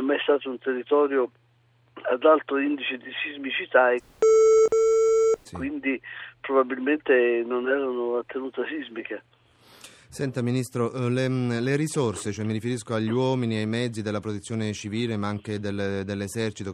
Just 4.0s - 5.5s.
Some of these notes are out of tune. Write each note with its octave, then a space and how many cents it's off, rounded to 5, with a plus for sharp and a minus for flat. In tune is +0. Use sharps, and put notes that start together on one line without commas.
A4 +5
A4 +25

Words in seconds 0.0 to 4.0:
è mai stato un territorio ad alto indice di sismicità e